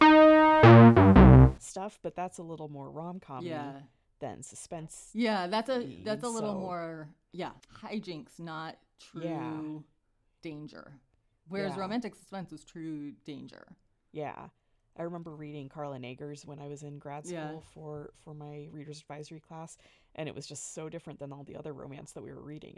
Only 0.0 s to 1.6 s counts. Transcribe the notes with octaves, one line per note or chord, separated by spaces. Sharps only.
D#4
A#2
G2
C2